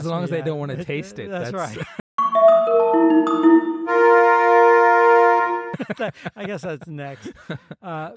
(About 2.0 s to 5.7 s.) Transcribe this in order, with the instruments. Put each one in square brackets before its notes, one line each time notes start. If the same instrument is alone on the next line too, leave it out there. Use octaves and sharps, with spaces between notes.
[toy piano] C#6
E5
D#6
A#4
A5
E4
D#4
D#6
E4
[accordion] F4 A#4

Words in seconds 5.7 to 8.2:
right. I guess that's next. Uh,